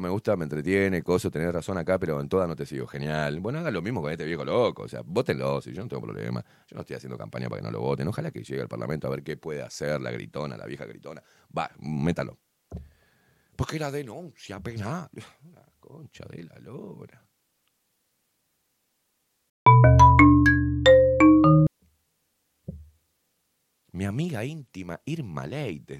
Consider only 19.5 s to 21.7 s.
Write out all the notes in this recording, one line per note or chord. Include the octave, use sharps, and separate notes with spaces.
B2
D#2
B5
D4
G#6
C5
D#4
D#3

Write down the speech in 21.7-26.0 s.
Mi amiga íntima, Irma Leites,